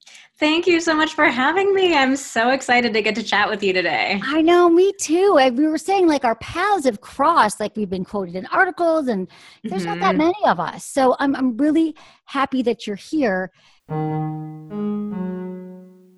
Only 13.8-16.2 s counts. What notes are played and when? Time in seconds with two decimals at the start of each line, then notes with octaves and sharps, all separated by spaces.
13.89 D#3
14.70 G#3
15.11 F#3